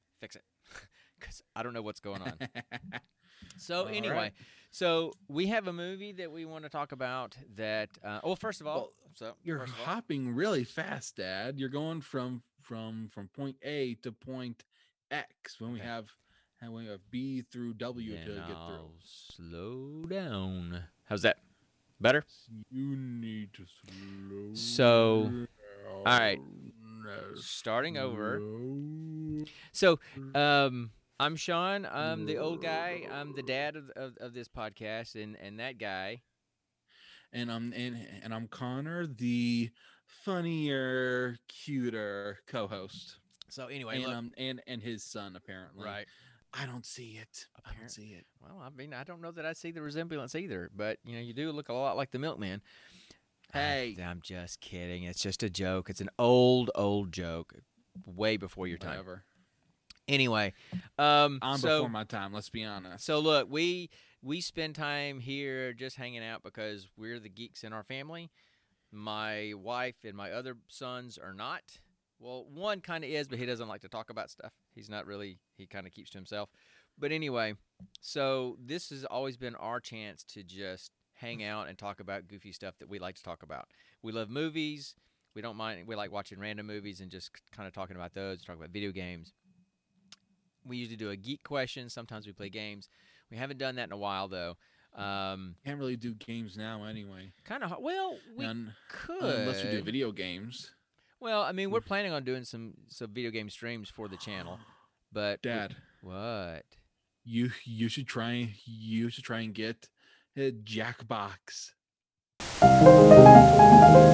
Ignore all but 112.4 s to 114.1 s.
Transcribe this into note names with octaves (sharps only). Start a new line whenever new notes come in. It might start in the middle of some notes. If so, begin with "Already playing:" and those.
C2 F5
D#3
C5
G#3
D#5
C3
G#5
D#2 F5
G#3
G#5
D#2 G#5
F5
D#3
C5